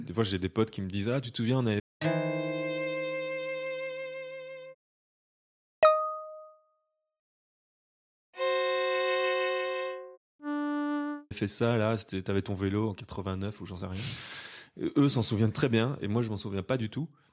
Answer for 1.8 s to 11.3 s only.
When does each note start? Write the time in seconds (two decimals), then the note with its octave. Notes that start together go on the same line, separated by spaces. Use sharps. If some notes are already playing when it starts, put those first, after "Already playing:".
2.01 D#3 E3 C5
5.83 D#5 D#6
8.37 F#4 C5
10.42 D4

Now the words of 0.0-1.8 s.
des, des fois j'ai des potes qui me disent ah tu te souviens on avait